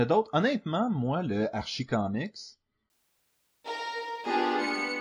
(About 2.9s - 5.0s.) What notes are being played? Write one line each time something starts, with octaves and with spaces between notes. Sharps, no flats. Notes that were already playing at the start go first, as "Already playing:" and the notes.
A#4
B3 D4 F4 G4 G#4
B3 C#7